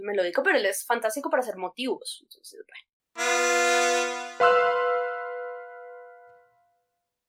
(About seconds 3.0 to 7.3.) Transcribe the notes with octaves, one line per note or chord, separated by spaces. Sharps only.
B3 F4
B4 F5 C6 E6 F#6